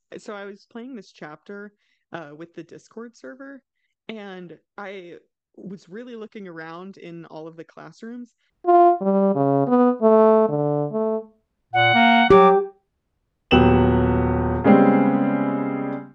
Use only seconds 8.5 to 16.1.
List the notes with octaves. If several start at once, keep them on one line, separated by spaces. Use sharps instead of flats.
F4
G3
C#3
B3
A3
D3
A3
A#2 F#5
A#3
F#3 G4 D6
D#1 F#3 B3 G4 E7 F#7
C#3 G3 G#3 B3 C4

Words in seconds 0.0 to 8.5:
so I was playing this chapter uh with the Discord server and I was really looking around in all of the classrooms